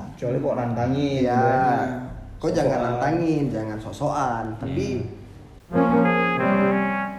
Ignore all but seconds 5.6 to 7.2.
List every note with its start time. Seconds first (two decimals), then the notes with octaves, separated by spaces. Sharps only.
5.71 F3 A#3 C#4
6.05 G#4
6.38 C3 G3 C4 C#4
6.71 C#4